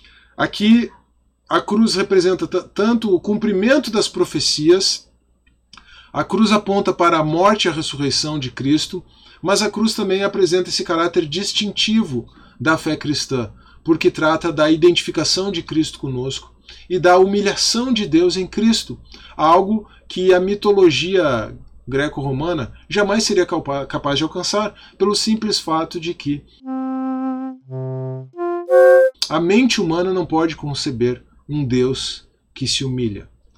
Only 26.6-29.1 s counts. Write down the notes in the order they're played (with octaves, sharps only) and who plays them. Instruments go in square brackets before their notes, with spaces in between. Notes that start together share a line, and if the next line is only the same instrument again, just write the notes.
[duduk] C4
C3
F4
[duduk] F#4 [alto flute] C5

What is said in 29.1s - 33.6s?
a mente humana não pode conceber um Deus que se humilha.